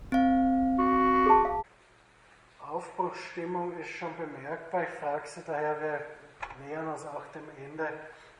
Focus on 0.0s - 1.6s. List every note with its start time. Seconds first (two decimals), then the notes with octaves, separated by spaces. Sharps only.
0.12 C4 F5
0.79 F#4
1.26 G#4 A5
1.45 F5